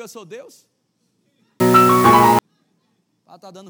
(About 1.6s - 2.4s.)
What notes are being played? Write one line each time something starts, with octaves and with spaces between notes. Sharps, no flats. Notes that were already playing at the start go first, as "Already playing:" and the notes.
Already playing: B2 F#3
E6
C#6
A#2 G#3 C#6
B5
A#5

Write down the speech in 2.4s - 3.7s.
Ela está dando